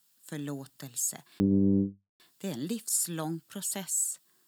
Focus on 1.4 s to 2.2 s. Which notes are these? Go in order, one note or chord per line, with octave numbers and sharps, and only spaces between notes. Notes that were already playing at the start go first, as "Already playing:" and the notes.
Already playing: G2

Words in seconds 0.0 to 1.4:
förlåtelse